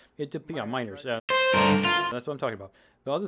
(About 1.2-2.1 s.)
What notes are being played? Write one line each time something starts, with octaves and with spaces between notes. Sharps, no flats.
C5
G2 D3 A3 A#4
F4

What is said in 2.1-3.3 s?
that's what I'm talking about. The other